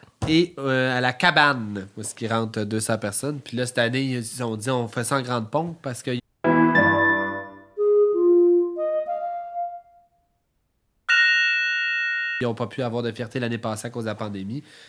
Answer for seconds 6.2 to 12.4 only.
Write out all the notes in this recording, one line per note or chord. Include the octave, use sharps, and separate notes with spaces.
E3 B3 E4
G2 D4 A6
G#4
F4
D#5
F5
F6 F#6 A#6 E7 F7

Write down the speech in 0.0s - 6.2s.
Et euh, à la cabane, où est-ce qu'il rentre 200 personnes. Puis là, cette année, ils ont dit on fait ça en grande pompe parce qu'ils